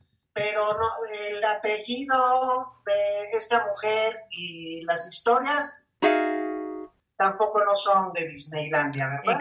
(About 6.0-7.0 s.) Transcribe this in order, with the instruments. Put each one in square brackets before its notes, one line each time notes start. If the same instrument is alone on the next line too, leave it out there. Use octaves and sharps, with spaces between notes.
[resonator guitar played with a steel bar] D#4 F#4 G#4 E5 F5